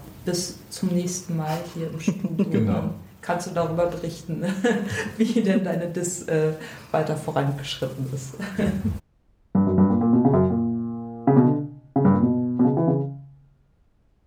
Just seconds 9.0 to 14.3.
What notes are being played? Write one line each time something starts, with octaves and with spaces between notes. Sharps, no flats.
G2
F#2
G2
A#2
A#2
B2
C#3
F#2
A#2
C#3
B2
D3
C#3
G2
A#2
B2
B2
C#3
E3
C#3